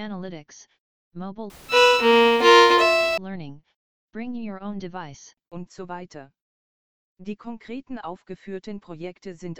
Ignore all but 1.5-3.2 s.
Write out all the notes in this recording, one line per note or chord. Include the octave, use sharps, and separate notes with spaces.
B4 E6
A#3
F4 A#4
E5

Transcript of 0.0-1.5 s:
Analytics, Mobile